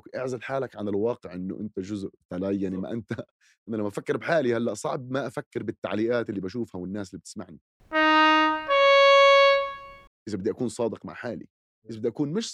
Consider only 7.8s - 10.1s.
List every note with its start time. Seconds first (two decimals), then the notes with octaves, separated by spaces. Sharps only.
7.94 D#4
8.70 C#5